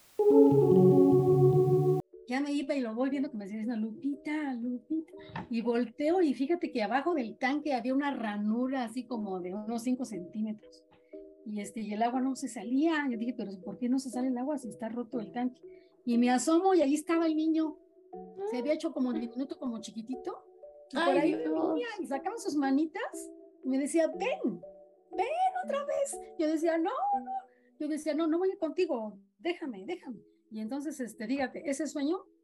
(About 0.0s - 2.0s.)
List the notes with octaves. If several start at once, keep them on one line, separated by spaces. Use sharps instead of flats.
G#4
C#4 A4
C#3 G#4
F#4
F#3 F#4
C#4
C#3
C#3
D3
D3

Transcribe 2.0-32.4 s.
ya me iba y lo voy viendo que me decía Lupita, Lupita. Y volteo y fíjate que abajo del tanque había una ranura así como de unos 5 centímetros. Y, este, y el agua no se salía. Yo dije, pero ¿por qué no se sale el agua si está roto el tanque? Y me asomo y ahí estaba el niño. Se había hecho como diminuto, como chiquitito. Y por ahí venía y sacaba sus manitas y me decía, ven, ven otra vez. Yo decía, no, no. Yo decía, no, no voy contigo, déjame, déjame. Y entonces, este, dígate, ese sueño